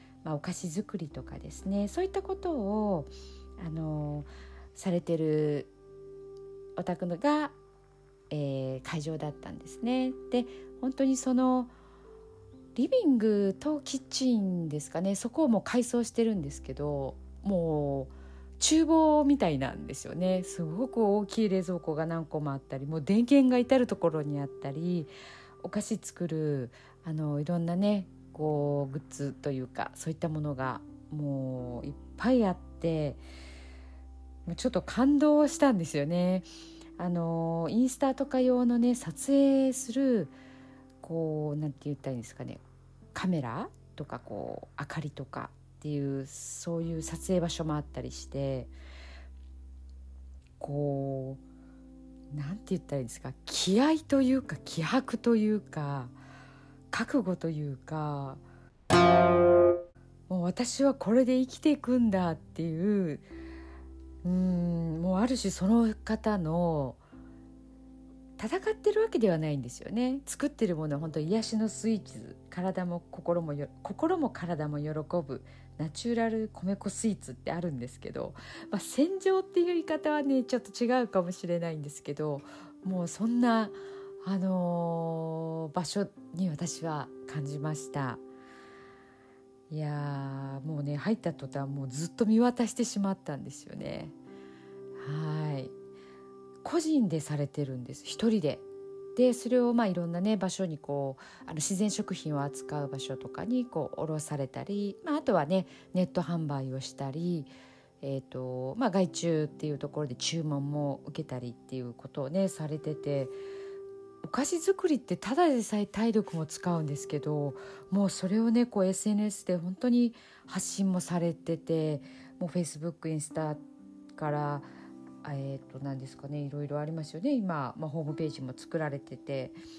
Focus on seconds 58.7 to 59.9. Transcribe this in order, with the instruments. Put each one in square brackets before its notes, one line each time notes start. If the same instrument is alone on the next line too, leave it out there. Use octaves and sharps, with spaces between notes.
[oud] F#2 F3